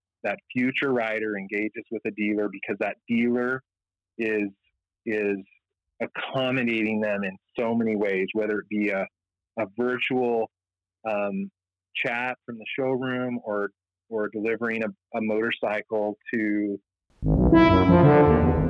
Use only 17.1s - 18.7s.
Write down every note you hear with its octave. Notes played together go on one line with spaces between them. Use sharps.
G#1
B1
E4
F#2
F3
D3
D#2
E2
G#1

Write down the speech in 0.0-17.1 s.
that future rider engages with a dealer because that dealer is is accommodating them in so many ways, whether it be a, a virtual um, chat from the showroom or or delivering a, a motorcycle to